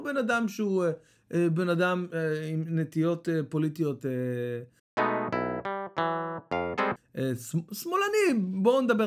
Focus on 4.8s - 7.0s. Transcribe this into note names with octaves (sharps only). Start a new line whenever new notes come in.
B2 G#3 A3 B3 D#4
B1 E4
G3
E3 F#3
F2 F5
G3 G#3 C4 G#4 A4